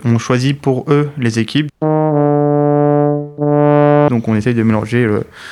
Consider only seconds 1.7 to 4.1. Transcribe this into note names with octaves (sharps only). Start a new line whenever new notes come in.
D#3
D3
D3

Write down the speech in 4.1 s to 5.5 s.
Donc on essaye de mélanger le,